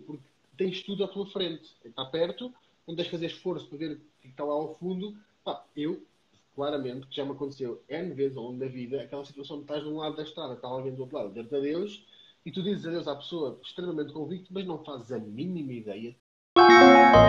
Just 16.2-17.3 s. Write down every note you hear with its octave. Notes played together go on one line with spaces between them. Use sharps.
F4 F#5 G#5 C#6 E6 G6
A#3 A#6 C#7
C4 C#5 F#5
G#5
A1 A#4 D#5 C6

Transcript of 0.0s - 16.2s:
Porque tens tudo à tua frente. Está perto, não tens de fazer esforço para ver o que está lá ao fundo. Pá, eu, claramente, que já me aconteceu N vezes ao longo da vida, aquela situação de estás de um lado da estrada, está alguém do outro lado, dizer a Deus, e tu dizes adeus à pessoa extremamente convicto, mas não fazes a mínima ideia de